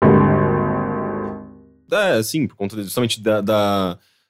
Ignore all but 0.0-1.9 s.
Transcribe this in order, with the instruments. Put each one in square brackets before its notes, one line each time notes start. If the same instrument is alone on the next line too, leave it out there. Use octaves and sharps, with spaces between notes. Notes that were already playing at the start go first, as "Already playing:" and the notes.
[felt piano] G#1 D#2 D3 G3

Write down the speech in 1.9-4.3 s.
É, sim, por conta justamente da. da-